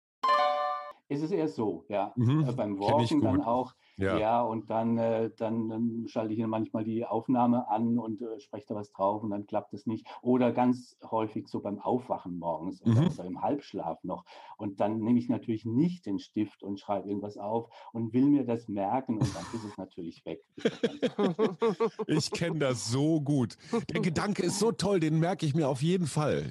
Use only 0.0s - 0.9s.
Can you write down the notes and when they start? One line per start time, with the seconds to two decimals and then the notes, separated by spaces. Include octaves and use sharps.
0.23 C6
0.28 D5
0.33 D6
0.38 F#5